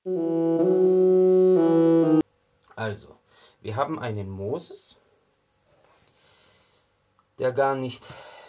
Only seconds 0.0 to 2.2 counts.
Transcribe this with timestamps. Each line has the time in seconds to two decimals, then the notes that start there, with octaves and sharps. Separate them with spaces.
0.06 F#3
0.16 E3
0.59 E3
0.63 F#3
1.57 E3
2.04 D#3